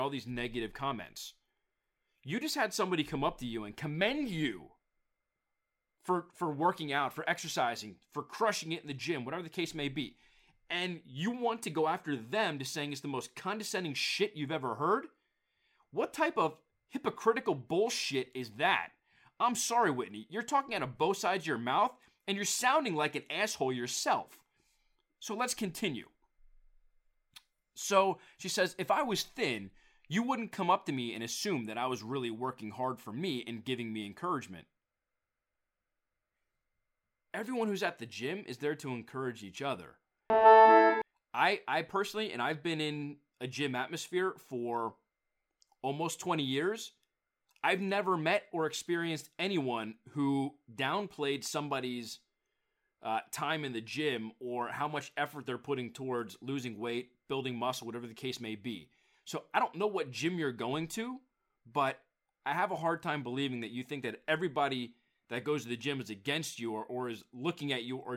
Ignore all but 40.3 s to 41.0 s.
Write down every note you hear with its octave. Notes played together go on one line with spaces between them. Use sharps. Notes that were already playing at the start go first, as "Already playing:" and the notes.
Already playing: A3
A4
E4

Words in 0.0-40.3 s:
all these negative comments, you just had somebody come up to you and commend you for for working out, for exercising, for crushing it in the gym, whatever the case may be. And you want to go after them to saying it's the most condescending shit you've ever heard? What type of hypocritical bullshit is that? I'm sorry, Whitney. You're talking out of both sides of your mouth and you're sounding like an asshole yourself. So let's continue. So she says, if I was thin, you wouldn't come up to me and assume that I was really working hard for me and giving me encouragement everyone who's at the gym is there to encourage each other.